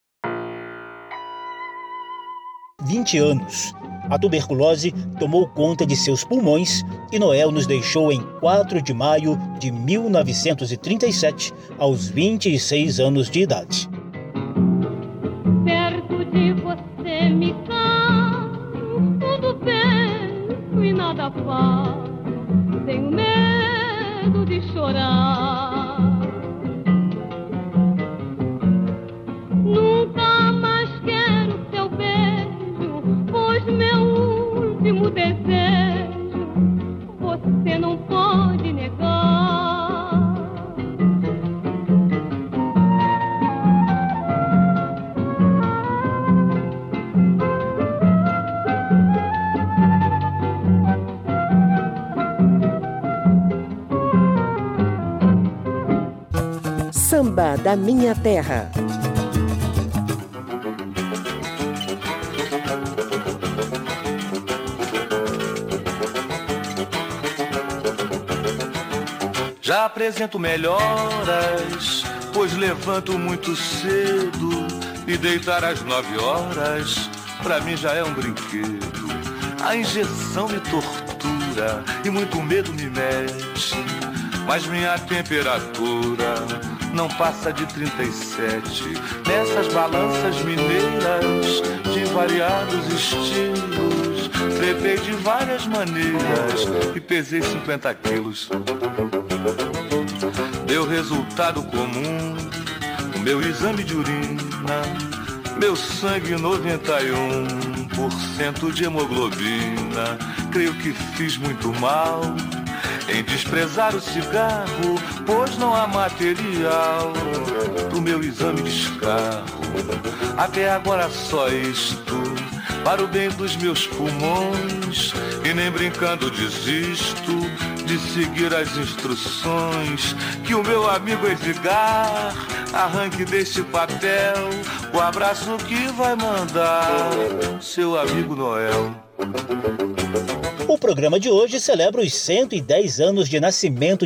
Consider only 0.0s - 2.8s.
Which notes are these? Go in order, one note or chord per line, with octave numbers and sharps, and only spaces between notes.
A#1
B5